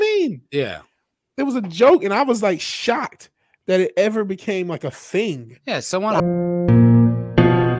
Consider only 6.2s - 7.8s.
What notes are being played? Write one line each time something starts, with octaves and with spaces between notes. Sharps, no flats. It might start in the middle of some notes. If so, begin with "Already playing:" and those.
Already playing: F3
A#2
B2 F3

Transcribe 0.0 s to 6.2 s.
I mean. yeah. It was a joke, and I was like shocked that it ever became like a thing. Yeah, someone The